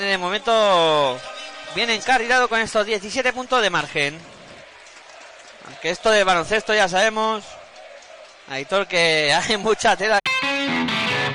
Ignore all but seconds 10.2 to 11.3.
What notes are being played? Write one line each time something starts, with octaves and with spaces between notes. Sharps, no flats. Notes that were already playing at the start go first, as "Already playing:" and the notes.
C5
C#4
E2
A3 G4
C#3 B3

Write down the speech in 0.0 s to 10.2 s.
de momento bien encarrilado con estos 17 puntos de margen. Aunque esto de baloncesto ya sabemos, Aitor, que hay mucha tela